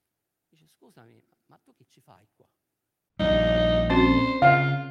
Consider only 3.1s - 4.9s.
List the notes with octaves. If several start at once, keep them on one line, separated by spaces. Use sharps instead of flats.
A#1 G3 D#4
C4 C#4 F#4 C5
C#3 F4 F5